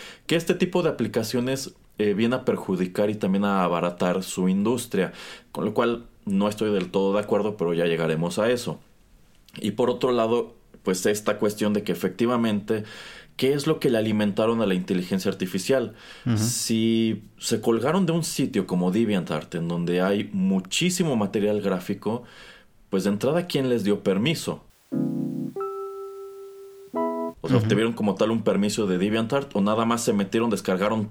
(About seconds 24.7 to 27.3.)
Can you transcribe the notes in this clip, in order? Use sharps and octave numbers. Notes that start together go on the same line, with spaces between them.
D3 F3 G#3 B3 C#4 E4
G4 E6
B3 E4 G#4 E5 B5